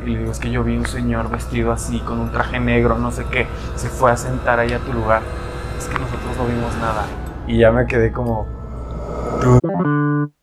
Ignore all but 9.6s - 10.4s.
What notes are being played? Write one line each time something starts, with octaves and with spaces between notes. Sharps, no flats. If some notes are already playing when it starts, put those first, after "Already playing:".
E3
G3
F2
F#3
D3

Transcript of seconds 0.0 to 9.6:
Y le digo, es que yo vi un señor vestido así, con un traje negro, no sé qué, se fue a sentar ahí a tu lugar. Es que nosotros no vimos nada. Y ya me quedé como,